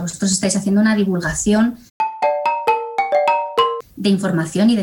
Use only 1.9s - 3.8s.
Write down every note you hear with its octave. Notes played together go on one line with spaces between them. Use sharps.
A5
D5 F#5 A5
A#5
A#4 A5
G5
D5 F#5
A#5
A#4 C6